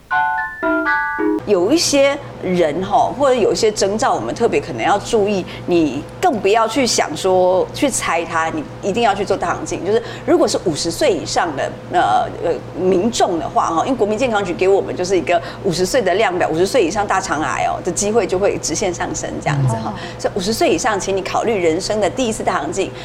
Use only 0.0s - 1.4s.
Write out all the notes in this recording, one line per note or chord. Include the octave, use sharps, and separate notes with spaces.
F#5 A5 C6 F#6
A6
D#4 F#4 E5 B5 F6
A5 D6 F#6 G#6 B6
D#4 F4 G#4